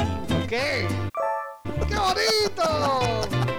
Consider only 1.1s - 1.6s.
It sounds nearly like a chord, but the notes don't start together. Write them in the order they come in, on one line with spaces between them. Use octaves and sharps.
D6 E5 C#5 A5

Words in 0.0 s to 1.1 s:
Ok, qué